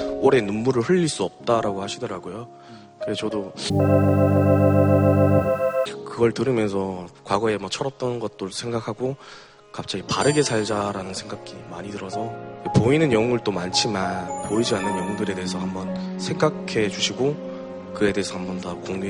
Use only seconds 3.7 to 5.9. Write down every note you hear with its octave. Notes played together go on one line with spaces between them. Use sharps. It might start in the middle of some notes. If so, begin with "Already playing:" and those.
Already playing: G2 D3 G3
C5 E5
C5 E5
C5 E5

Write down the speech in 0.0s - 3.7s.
오래 눈물을 흘릴 수 없다라고 하시더라고요. 그래서 저도